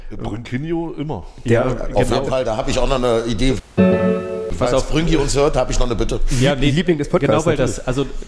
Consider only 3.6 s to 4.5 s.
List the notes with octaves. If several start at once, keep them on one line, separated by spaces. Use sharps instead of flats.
F#3 A3
A3
F#3